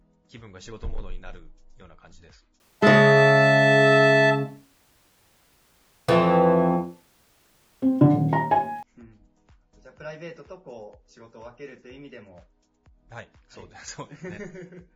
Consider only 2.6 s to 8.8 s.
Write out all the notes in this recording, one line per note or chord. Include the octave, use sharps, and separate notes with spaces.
C#3 G#3 E5 A5
F2 E3 C4
C4
D3
D#1
A#5
G#5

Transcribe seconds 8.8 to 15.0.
うん。じゃあプライベートとこう、仕事を分けるという意味でも、はい。そうです。そうですね。